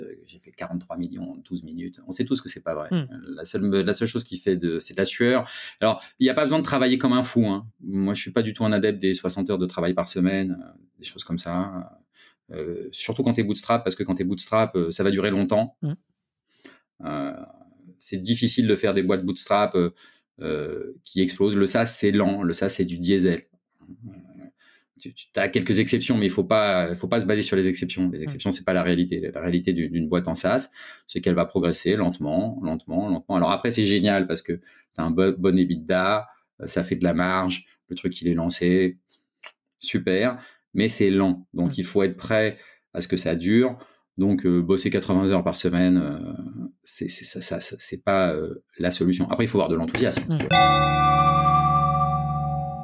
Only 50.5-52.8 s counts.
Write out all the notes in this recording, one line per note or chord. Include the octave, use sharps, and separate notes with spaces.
D2 E3 C#5 F#5 G5 D6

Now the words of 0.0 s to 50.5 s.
euh, j'ai fait 43 millions en 12 minutes. On sait tous que c'est pas vrai. Hmm. La seule, la seule chose qui fait de, c'est de la sueur. Alors, il n'y a pas besoin de travailler comme un fou. Hein. Moi, je suis pas du tout un adepte des 60 heures de travail par semaine, euh, des choses comme ça. Euh, surtout quand tu es bootstrap, parce que quand tu es bootstrap, ça va durer longtemps. Hmm. Euh, c'est difficile de faire des boîtes bootstrap euh, qui explose. Le SaaS, c'est lent. Le SaaS, c'est du diesel. Tu, tu as quelques exceptions, mais il faut pas, faut pas se baser sur les exceptions. Les exceptions, c'est pas la réalité. La réalité d'une boîte en SaaS, c'est qu'elle va progresser lentement, lentement, lentement. Alors après, c'est génial parce que tu as un bon, bon EBITDA, euh, ça fait de la marge, le truc il est lancé, super, mais c'est lent. Donc il faut être prêt à ce que ça dure. Donc euh, bosser 80 heures par semaine, euh, c'est ça, ça, c'est pas euh, la solution. Après, il faut avoir de l'enthousiasme. Mmh.